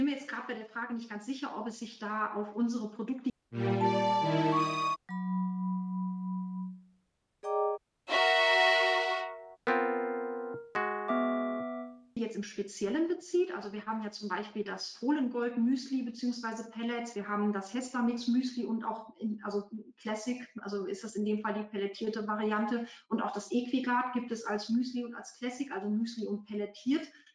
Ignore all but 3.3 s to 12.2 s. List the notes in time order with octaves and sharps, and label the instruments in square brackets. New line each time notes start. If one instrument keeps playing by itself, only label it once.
[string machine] A#2 G3
[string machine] D5 [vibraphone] A5
[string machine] D#3 E4
[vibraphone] C#6 [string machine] D#6
[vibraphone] F#3 B5
G#4 D5 D#5 G5 A#5 D6
[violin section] F#4 A#4 [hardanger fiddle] E5
[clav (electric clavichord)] B3 C4 F4 [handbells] A#4
[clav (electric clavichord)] G#3 F#4
[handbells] B3 E5 D6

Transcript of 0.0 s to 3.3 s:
mir jetzt gerade bei der Frage nicht ganz sicher, ob es sich da auf unsere Produkte